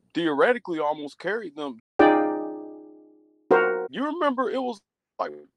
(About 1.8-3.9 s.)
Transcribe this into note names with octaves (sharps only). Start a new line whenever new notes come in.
D#4 F4 G#4 D5 G5
F#4 A#4 C5